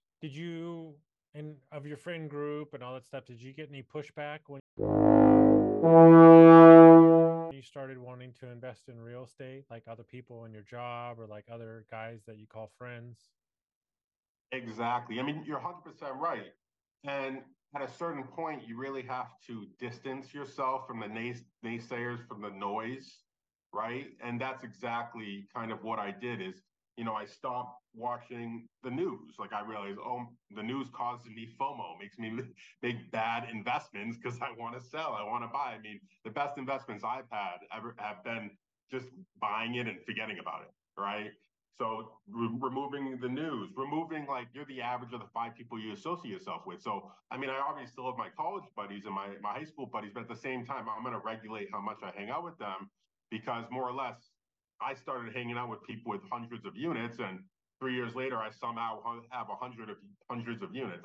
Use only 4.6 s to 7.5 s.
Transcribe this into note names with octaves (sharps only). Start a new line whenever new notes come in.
G#1
E3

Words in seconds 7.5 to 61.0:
you started wanting to invest in real estate, like other people in your job or like other guys that you call friends? Exactly. I mean, you're 100% right. And at a certain point, you really have to distance yourself from the nays- naysayers, from the noise, right? And that's exactly kind of what I did is, you know, I stopped watching the news. Like I realized, oh, the news causes me FOMO, makes me make bad investments because I want to sell, I want to buy. I mean, the best investments I've had ever have been just buying it and forgetting about it, right? So re- removing the news, removing like you're the average of the five people you associate yourself with. So I mean, I obviously still have my college buddies and my my high school buddies, but at the same time, I'm going to regulate how much I hang out with them because more or less, I started hanging out with people with hundreds of units, and three years later, I somehow have a hundred of hundreds of units.